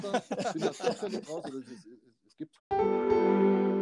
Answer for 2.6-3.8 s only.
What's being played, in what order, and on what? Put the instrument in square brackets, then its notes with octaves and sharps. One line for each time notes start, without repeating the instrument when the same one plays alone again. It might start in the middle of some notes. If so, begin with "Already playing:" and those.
[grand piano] G4
[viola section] G3 B3 F4 [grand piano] A4
[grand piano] A4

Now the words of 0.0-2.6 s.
da, ich bin zufällig raus. Oder es, gibt